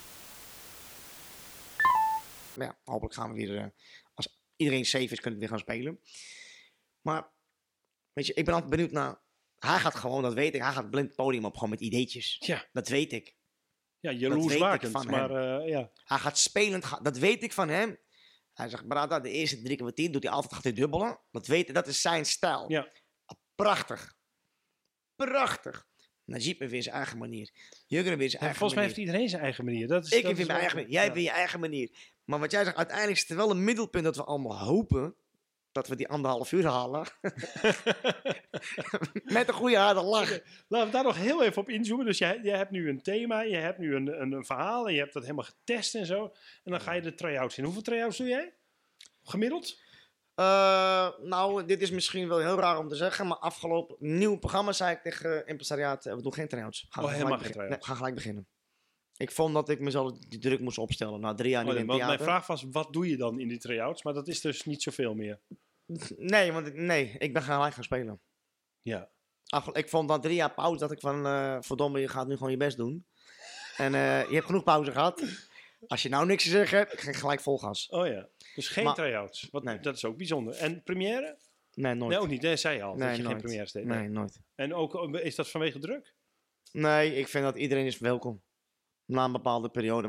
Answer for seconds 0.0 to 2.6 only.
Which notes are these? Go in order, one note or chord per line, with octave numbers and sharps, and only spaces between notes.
A6
C6
B5
A5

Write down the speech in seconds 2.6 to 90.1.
Maar ja, hopelijk gaan we weer, eh, als iedereen safe is, kunnen we weer gaan spelen. Maar, weet je, ik ben altijd benieuwd naar, hij gaat gewoon, dat weet ik, hij gaat blind podium op, gewoon met ideetjes. ja, Dat weet ik. ja, ik jaloersmakend. van Maar eh, ja, Hij gaat spelend gaan. Dat weet ik van hem. Hij zegt, Brada, de eerste drie kwartier doet hij altijd gaat hij dubbelen. Dat weet dat is zijn stijl. ja, Prachtig. Prachtig. Najib heeft weer zijn eigen manier. Jurgen weer zijn Ja, eigen volgens mij manier. heeft iedereen zijn eigen manier. Dat is, ik dat heb weer mijn eigen manier. Jij hebt weer je eigen manier. Maar wat jij zegt, uiteindelijk is het wel een middelpunt dat we allemaal hopen dat we die anderhalf uur halen. Met een goede harde lach. Laten we daar nog heel even op inzoomen. Dus jij, jij hebt nu een thema, je hebt nu een, een, een verhaal en je hebt dat helemaal getest en zo. En dan ga je de try-outs in. Hoeveel try-outs doe jij? Gemiddeld? Eh, nou, dit is misschien wel heel raar om te zeggen, maar afgelopen nieuw programma zei ik tegen uh, Impresariaat, eh, we doen geen try-outs. Gaan Oh, helemaal gelijk geen beginnen. try-outs. Nee, we gaan gelijk beginnen. Ik vond dat ik mezelf die druk moest opstellen. Na drie jaar Oh, nee, in theater. mijn vraag was, wat doe je dan in die try-outs? Maar dat is dus niet zoveel meer. Nee, want ik- nee, ik ben gelijk gaan spelen. Ja. Afge- ik vond na drie jaar pauze dat ik van, eh verdomme, je gaat nu gewoon je best doen. En eh, je hebt genoeg pauze gehad. Als je nou niks te zeggen hebt, ik ga gelijk vol gas. Oh ja. Dus geen Maar- try-outs. Wat, Nee. Dat is ook bijzonder. En première? Nee, nooit. Nee, ook niet. Nee, zei je al. dat Nee, je geen première deed. Nee, nooit. En ook, eh, is dat vanwege druk? Nee, ik vind dat iedereen is welkom. Na een bepaalde periode.